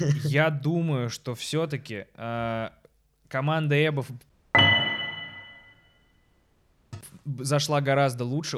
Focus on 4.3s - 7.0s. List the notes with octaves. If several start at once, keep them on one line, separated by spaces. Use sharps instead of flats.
B6 F#7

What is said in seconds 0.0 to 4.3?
я думаю, что все-таки команда Эбов